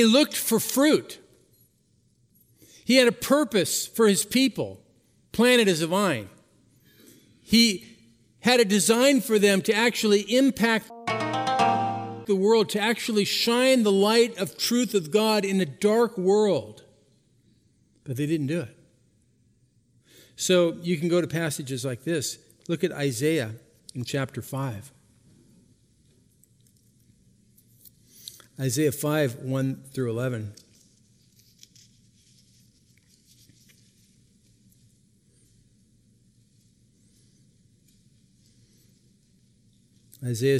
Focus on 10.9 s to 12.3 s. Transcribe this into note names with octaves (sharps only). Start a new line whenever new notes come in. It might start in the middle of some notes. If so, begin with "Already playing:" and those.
Already playing: A#3
A#2 A3 F#4
D#4
C4
C4
A2 G3 A#3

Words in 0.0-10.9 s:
looked for fruit. He had a purpose for his people, planted as a vine. He had a design for them to actually impact